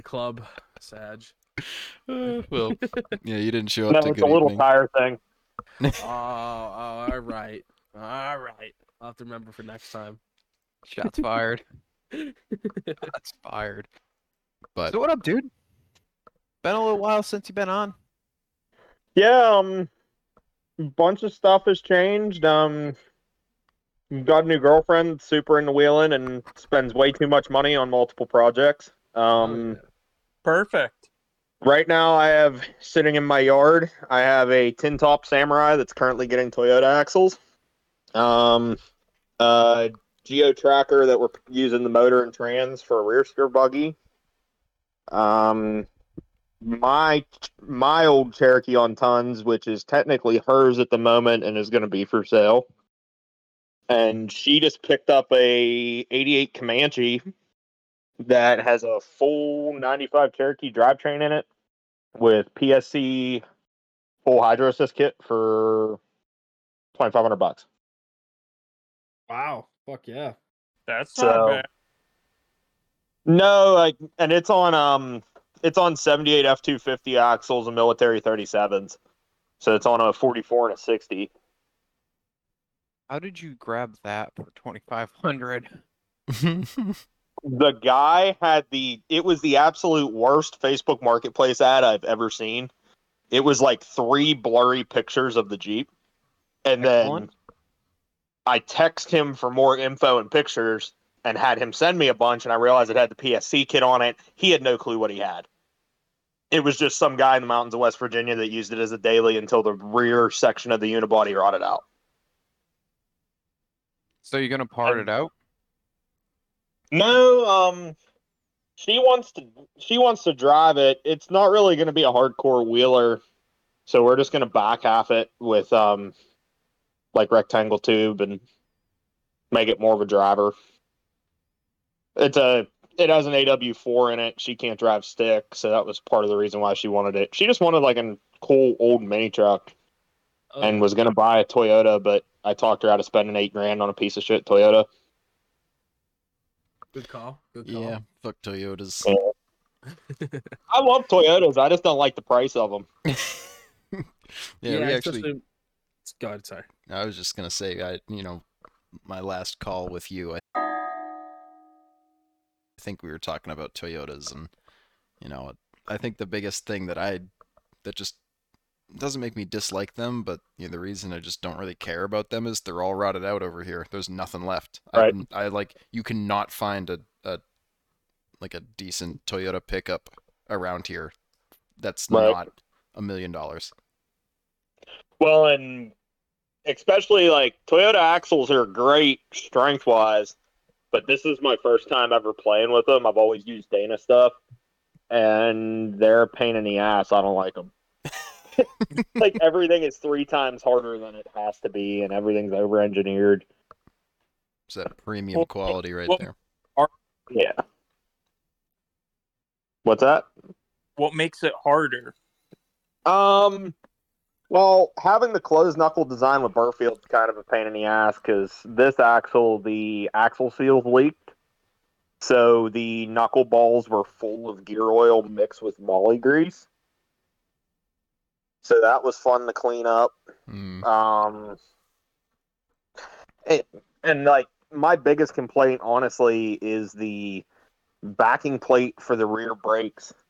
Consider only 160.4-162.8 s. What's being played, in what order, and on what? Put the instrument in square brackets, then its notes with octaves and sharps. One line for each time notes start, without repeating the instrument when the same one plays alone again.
[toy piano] D#4 F4 D5 E5 F#5 D#6